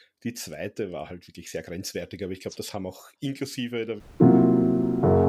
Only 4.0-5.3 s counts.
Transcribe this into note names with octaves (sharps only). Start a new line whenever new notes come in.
C2 C3 F#3 A#3 F4
F#1 F#2 C#3